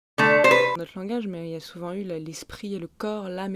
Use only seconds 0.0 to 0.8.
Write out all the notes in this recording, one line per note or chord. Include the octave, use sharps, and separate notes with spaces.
D3 A3
C5
B4